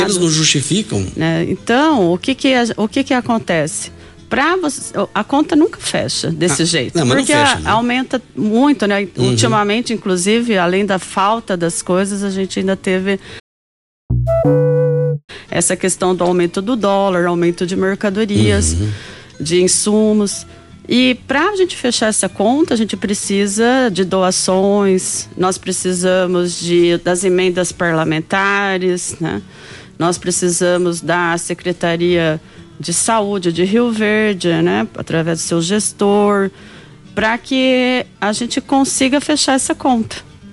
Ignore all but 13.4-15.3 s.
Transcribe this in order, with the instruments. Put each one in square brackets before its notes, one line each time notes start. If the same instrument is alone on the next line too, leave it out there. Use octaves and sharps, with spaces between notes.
[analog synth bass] B1
[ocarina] E5
[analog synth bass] D3 [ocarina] B4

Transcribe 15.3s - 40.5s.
essa questão do aumento do dólar, aumento de mercadorias, Uhum. de insumos. E para a gente fechar essa conta, a gente precisa de doações, nós precisamos de, das emendas parlamentares, né? nós precisamos da Secretaria de Saúde de Rio Verde, né? através do seu gestor, para que a gente consiga fechar essa conta.